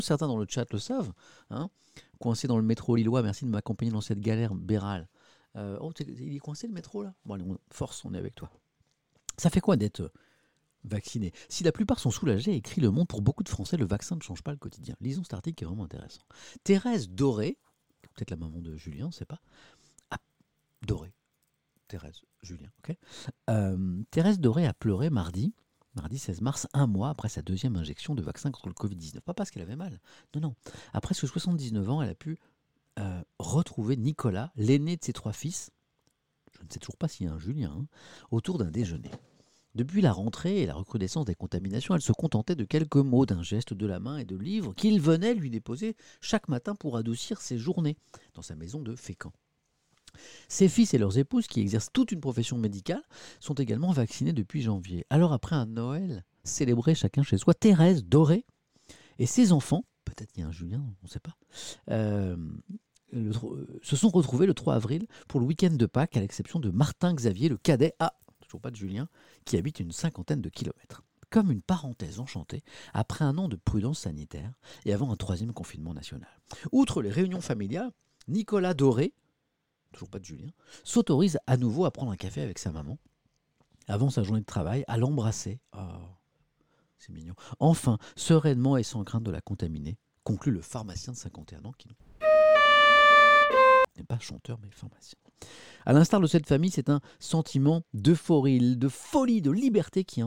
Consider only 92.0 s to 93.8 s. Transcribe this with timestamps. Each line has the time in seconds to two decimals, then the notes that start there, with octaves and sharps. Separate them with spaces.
92.23 D#5
92.55 D5
93.52 C5